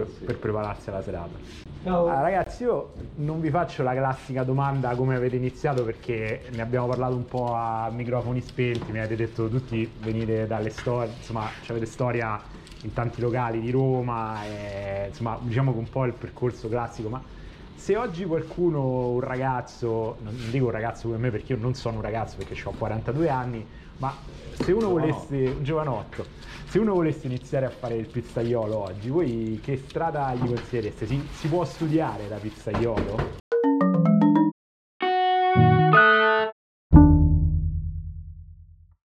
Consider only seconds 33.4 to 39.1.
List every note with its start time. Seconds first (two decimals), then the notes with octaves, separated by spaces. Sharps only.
33.52 A#4
33.64 C#4
33.81 F#3
33.94 E3
34.06 G#3
34.22 D4
34.36 D#4
35.02 F#4
35.55 F#2 A#2 D#3
35.78 D#3
35.93 A4 E5 D#6 F#6
36.92 F1 D#2 C3 D4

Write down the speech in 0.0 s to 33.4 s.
per prepararsi alla serata. Ciao. Ah, ragazzi, io non vi faccio la classica domanda come avete iniziato perché ne abbiamo parlato un po' a microfoni spenti, mi avete detto tutti venite dalle storie, insomma, avete storia in tanti locali di Roma, e, insomma, diciamo che un po' il percorso classico, ma se oggi qualcuno, un ragazzo, non dico un ragazzo come me perché io non sono un ragazzo perché ho 42 anni, ma se uno volesse, un giovanotto, se uno volesse iniziare a fare il pizzaiolo oggi, voi che strada gli consigliereste? Si, si può studiare da pizzaiolo?